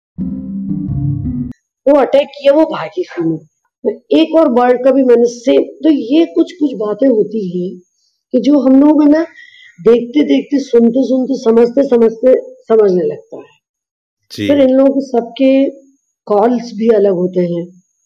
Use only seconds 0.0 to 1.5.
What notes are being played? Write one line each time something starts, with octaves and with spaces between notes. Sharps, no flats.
F#3 G3 B3 C4
E3 D4
D2 G#2 C#3
D2 B3 C4